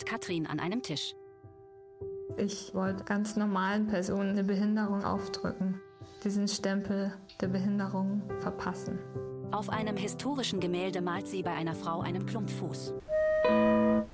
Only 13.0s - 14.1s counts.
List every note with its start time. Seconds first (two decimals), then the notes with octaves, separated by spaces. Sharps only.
13.09 D#5
13.45 A2 B4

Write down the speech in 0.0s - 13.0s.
Katrin an einem Tisch. Ich wollte ganz normalen Personen eine Behinderung aufdrücken, diesen Stempel der Behinderung verpassen. Auf einem historischen Gemälde malt sie bei einer Frau einen Klumpfuß.